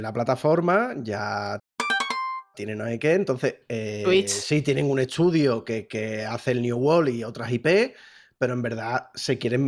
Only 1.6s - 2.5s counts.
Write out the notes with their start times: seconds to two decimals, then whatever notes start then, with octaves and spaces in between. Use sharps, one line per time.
1.80 D6
1.90 G5
2.00 C#6
2.10 C6